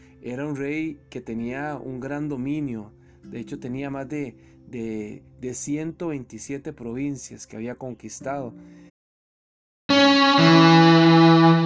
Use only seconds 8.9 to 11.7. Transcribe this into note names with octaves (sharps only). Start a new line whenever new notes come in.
C#4
E3